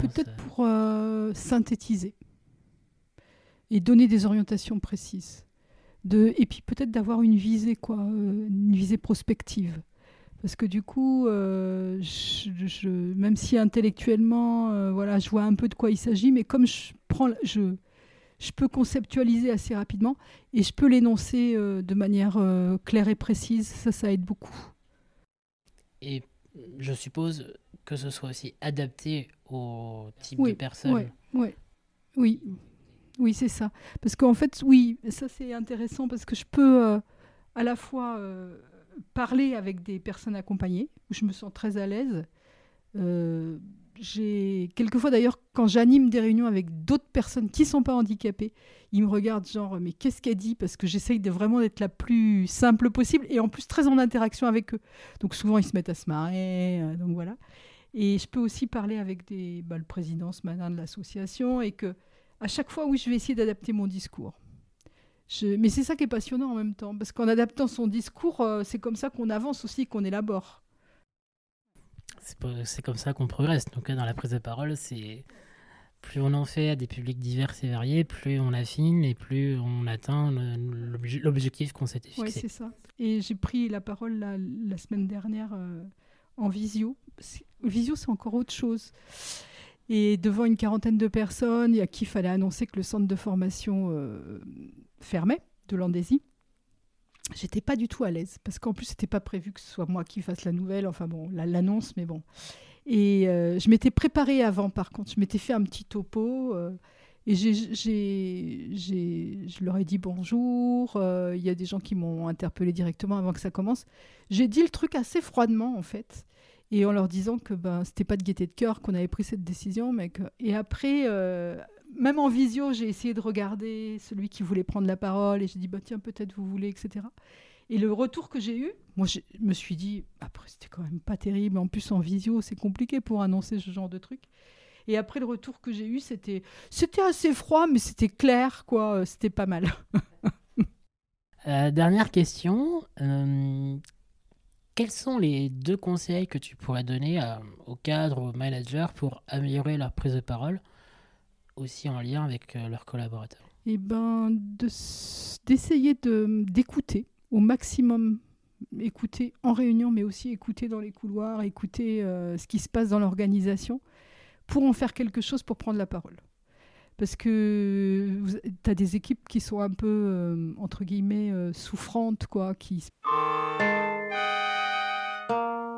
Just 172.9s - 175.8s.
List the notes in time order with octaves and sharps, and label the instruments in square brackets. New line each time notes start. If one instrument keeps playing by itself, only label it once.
[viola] D#3 A4 [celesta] C6 D6 D#6
[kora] G#3 [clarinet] A5 [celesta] A6 C7
[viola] D#5 F#5 [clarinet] G5
[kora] A#3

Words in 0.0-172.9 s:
peut-être euh. pour euh, synthétiser et donner des orientations précises. De, et puis peut-être d'avoir une visée, quoi, une visée prospective Parce que du coup, euh, je, même si intellectuellement, euh, voilà, je vois un peu de quoi il s'agit, mais comme je prends, je, je peux conceptualiser assez rapidement et je peux l'énoncer euh, de manière claire et précise. Ça, ça aide beaucoup. Et je suppose que ce soit aussi adapté au type de personne. Oui, oui, oui, c'est ça. Parce qu'en fait, oui, ça c'est intéressant parce que je peux à la fois parler avec des personnes accompagnées, où je me sens très à l'aise. J'ai quelquefois d'ailleurs quand j'anime des réunions avec d'autres personnes qui sont pas handicapées, ils me regardent genre mais qu'est-ce qu'elle dit? Parce que j'essaye de vraiment d'être la plus simple possible et en plus très en interaction avec eux. Donc souvent ils se mettent à se marrer, euh, donc voilà. Et je peux aussi parler avec des, bah, le président ce matin de l'association et que à chaque fois oui je vais essayer d'adapter mon discours. Mais c'est ça qui est passionnant en même temps, parce qu'en adaptant son discours, euh, c'est comme ça qu'on avance aussi, qu'on élabore. C'est comme ça qu'on progresse. Donc dans la prise de parole, c'est plus on en fait à des publics divers et variés, plus on affine et plus on atteint l'objectif qu'on s'était fixé. Oui, c'est ça. Et j'ai pris la parole la, la semaine dernière euh, en visio. Visio, c'est encore autre chose. Et devant une quarantaine de personnes, à qui il fallait annoncer que le centre de formation euh, fermait de l'Andésie, j'étais pas du tout à l'aise parce qu'en plus c'était pas prévu que ce soit moi qui fasse la nouvelle, enfin bon, l'annonce, mais bon. Et euh, je m'étais préparée avant, par contre, je m'étais fait un petit topo. Euh, et j'ai, je leur ai dit bonjour. Il y a des gens qui m'ont interpellé directement avant que ça commence. J'ai dit le truc assez froidement, en fait et en leur disant que ben, c'était pas de gaieté de cœur qu'on avait pris cette décision. Mais Et après, euh, même en visio, j'ai essayé de regarder celui qui voulait prendre la parole et j'ai dit bah, tiens, peut-être vous voulez, etc. Et le retour que j'ai eu, moi je me suis dit, après c'était quand même pas terrible, en plus en visio c'est compliqué pour annoncer ce genre de truc. Et après le retour que j'ai eu, c'était c'était assez froid, mais c'était clair, quoi, c'était pas mal. Euh, dernière question, euh, quels sont les deux conseils que tu pourrais donner aux cadres, aux managers pour améliorer leur prise de parole, aussi en lien avec euh, leurs collaborateurs. Eh ben, d'essayer de, d'écouter au maximum, écouter en réunion, mais aussi écouter dans les couloirs, écouter euh, ce qui se passe dans l'organisation, pour en faire quelque chose pour prendre la parole. Parce que tu as des équipes qui sont un peu, euh, entre guillemets, souffrantes, quoi, qui se